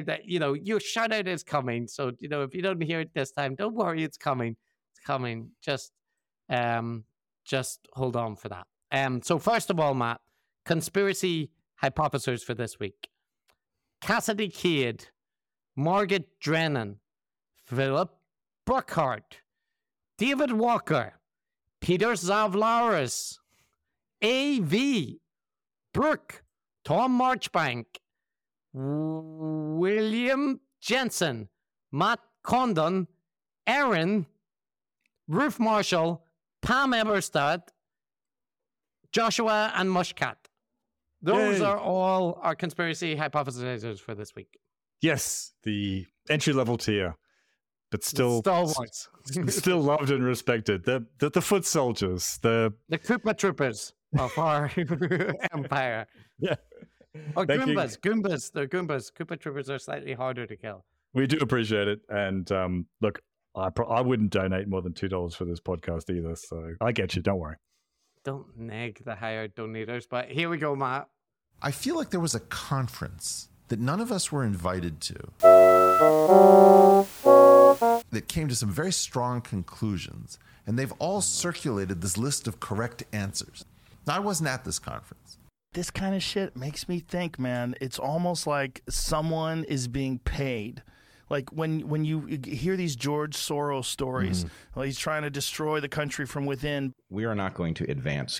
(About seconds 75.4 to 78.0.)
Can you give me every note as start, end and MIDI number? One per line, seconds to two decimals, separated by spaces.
75.44 75.91 42
75.44 76.07 76
76.00 76.27 51
76.28 76.90 54
76.28 77.00 55
77.26 77.68 47
77.26 77.71 61
77.82 77.95 58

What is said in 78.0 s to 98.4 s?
that came to some very strong conclusions, and they've all circulated this list of correct answers. Now, I wasn't at this conference. This kind of shit makes me think, man. It's almost like someone is being paid. Like when when you hear these George Soros stories, well, he's trying to destroy the country from within. we are not going to advance